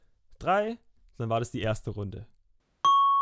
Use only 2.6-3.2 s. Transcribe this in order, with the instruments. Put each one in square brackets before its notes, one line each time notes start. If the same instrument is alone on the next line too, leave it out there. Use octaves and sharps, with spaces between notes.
[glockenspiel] C#6